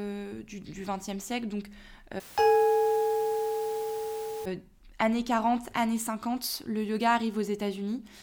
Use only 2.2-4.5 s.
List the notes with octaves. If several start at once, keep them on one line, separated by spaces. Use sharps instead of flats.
A4 G#5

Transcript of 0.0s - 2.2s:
du XXe siècle, donc